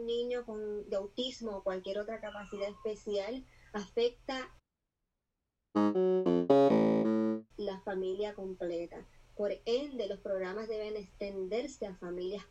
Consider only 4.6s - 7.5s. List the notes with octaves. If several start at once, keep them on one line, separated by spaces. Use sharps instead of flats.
G#2
F#3
F2
C#3
A1
A2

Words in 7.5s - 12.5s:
la familia completa. Por ende, los programas deben extenderse a familias